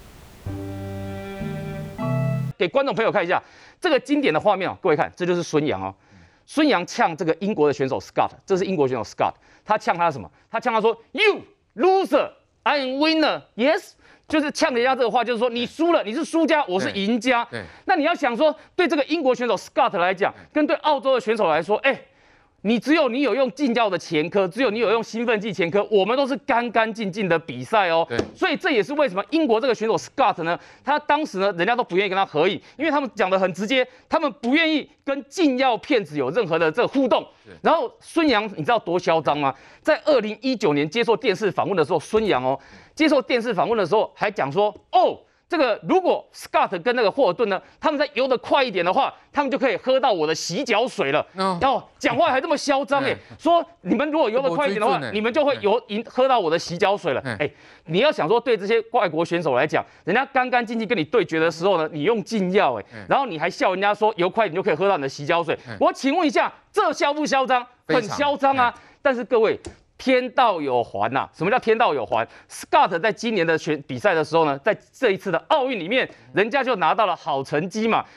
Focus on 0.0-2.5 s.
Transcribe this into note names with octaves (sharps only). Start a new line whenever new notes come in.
G2 G3 D4
G1 D#3 A3
C3 E3 G#3 B3 E5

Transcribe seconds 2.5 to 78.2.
给观众朋友看一下这个经典的画面哦，各位看，这就是孙杨哦，孙杨呛这个英国的选手 Scott，这是英国选手 Scott，他呛他什么？他呛他说 You。Loser, I am winner. Yes，就是呛人家这个话，就是说你输了，你是输家，我是赢家。对，那你要想说，对这个英国选手 Scott 来讲，跟对澳洲的选手来说，哎。你只有你有用禁药的前科，只有你有用兴奋剂前科，我们都是干干净净的比赛哦。对，所以这也是为什么英国这个选手 Scott 呢，他当时呢，人家都不愿意跟他合影，因为他们讲的很直接，他们不愿意跟禁药骗子有任何的这个互动。然后孙杨，你知道多嚣张吗？在二零一九年接受电视访问的时候，孙杨哦，接受电视访问的时候还讲说，哦。这个如果 Scott 跟那个霍尔顿呢，他们在游得快一点的话，他们就可以喝到我的洗脚水了。然后、哦、讲话还这么嚣张哎，说你们如果游得快一点的话，你们就会游赢喝到我的洗脚水了。哎，你要想说对这些外国选手来讲，人家干干净净跟你对决的时候呢，你用禁药哎，然后你还笑人家说游快一点就可以喝到你的洗脚水。我请问一下，这嚣不嚣张？很嚣张啊！但是各位。天道有还呐、啊！什么叫天道有还？Scott 在今年的选比赛的时候呢，在这一次的奥运里面，人家就拿到了好成绩嘛。